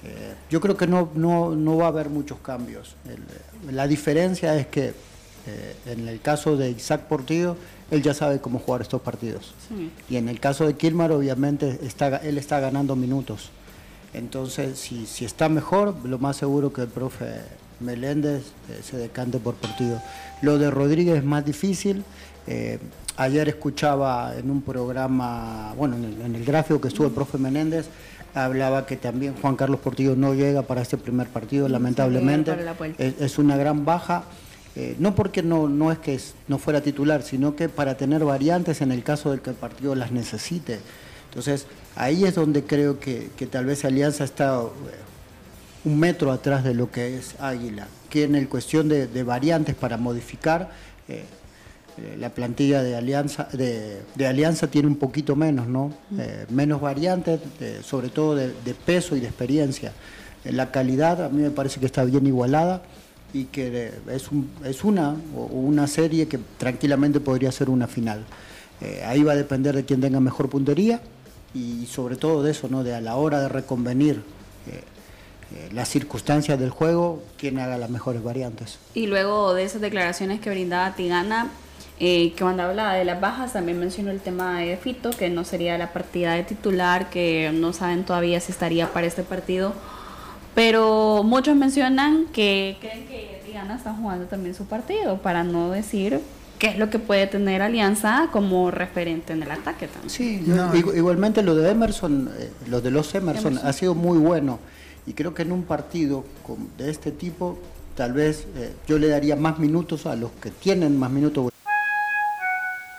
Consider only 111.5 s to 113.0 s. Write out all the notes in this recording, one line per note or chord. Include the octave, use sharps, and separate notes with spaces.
G#5
F#5